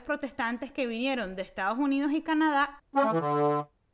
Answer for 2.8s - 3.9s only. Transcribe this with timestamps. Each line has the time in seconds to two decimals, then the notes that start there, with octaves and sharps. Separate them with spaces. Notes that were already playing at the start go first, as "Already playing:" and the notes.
2.96 C#4
3.04 A3
3.12 E3
3.20 D3